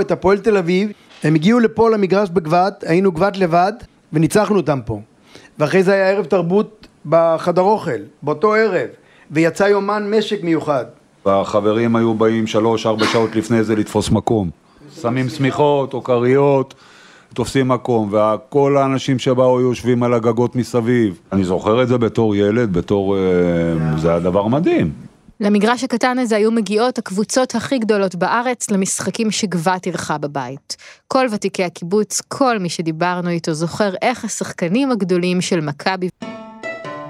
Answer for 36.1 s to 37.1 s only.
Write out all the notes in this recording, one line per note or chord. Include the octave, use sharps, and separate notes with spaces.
A3
E5
D3